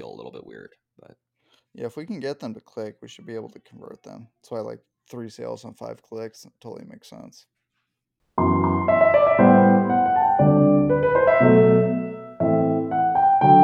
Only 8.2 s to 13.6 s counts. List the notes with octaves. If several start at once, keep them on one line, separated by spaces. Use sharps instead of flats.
F#2 E3 B3 C6
C6
E5
E5
D5
E5
A2 G3 B3 C5
F#5
F#5
A5
G5
D2 D3 G3 C4 D5
B4
B4
C5
E5
B2 F#3 A3
A2 E3 A3 C4 E5
F#5
G5
D3 F#3 G5